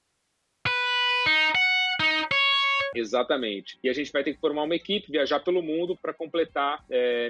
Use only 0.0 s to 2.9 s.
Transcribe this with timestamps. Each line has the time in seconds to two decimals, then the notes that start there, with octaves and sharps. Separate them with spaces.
0.67 B4
1.26 D#4
1.55 F#5
2.00 D#4
2.31 C#5